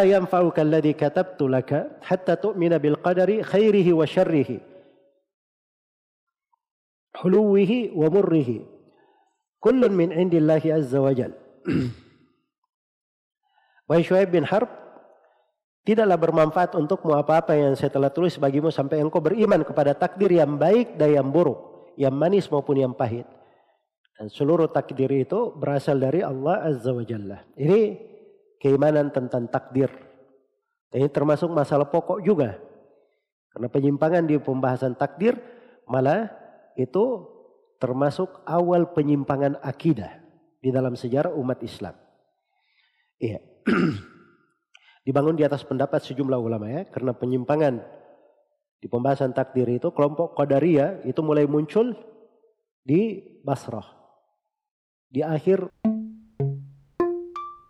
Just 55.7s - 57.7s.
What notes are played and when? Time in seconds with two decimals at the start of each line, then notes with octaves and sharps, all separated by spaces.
55.85 A3
56.40 C#3
57.00 F4
57.36 D6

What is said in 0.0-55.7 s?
yanfa'uka alladhi katabtu laka hatta tu'mina bil qadari khairihi wa syarrihi. Huluwihi wa murrihi. Kullun min indillahi azza wa jal. Wahai Shu'aib bin Harb, Tidaklah bermanfaat untukmu apa-apa yang saya telah tulis bagimu sampai engkau beriman kepada takdir yang baik dan yang buruk, yang manis maupun yang pahit. Dan seluruh takdir itu berasal dari Allah Azza wa Jalla. Ini keimanan tentang takdir. Ini termasuk masalah pokok juga. Karena penyimpangan di pembahasan takdir malah itu termasuk awal penyimpangan akidah di dalam sejarah umat Islam. Iya. dibangun di atas pendapat sejumlah ulama ya karena penyimpangan di pembahasan takdir itu kelompok Qadariyah itu mulai muncul di Basrah di akhir